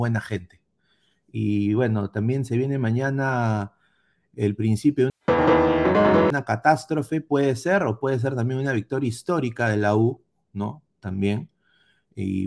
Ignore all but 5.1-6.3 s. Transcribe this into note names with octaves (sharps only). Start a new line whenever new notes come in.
E2 E3
D#2 D#3
E2 E3
F#2 F#3
G#2 G#3
F#2 F#3
E3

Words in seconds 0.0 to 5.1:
buena gente. Y bueno, también se viene mañana el principio de